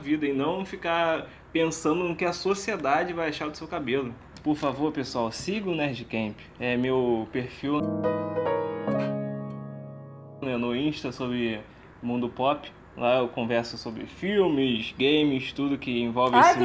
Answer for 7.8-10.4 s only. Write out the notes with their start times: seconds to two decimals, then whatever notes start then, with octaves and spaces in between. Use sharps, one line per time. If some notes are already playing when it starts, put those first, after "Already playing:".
Already playing: G#2 E3 A#3 D#4
8.04 B4 D#5
8.36 B4
8.45 A#4 C#5
8.87 C#3 G#3 C#5
8.94 D#5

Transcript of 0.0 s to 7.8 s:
vida e não ficar pensando no que a sociedade vai achar do seu cabelo. Por favor, pessoal, siga o Nerdcamp. É meu perfil